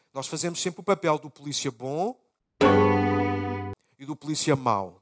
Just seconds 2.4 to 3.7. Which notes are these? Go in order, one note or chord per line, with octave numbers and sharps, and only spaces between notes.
G2 B3 G#4 C5 C#6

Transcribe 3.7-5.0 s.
e do polícia mau.